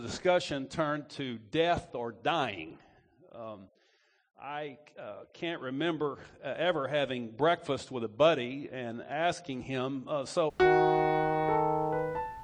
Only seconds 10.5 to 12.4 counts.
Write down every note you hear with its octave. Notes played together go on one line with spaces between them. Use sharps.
D#3 F#4
A4
B4
A5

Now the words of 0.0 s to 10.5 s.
discussion turned to death or dying. Um, I uh, can't remember uh, ever having breakfast with a buddy and asking him, uh, So,